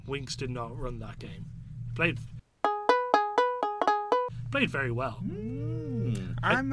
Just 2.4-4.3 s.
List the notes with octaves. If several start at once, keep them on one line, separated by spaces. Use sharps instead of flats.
G#4
B4
G#4
B4
G#4
F#4
G#4
B4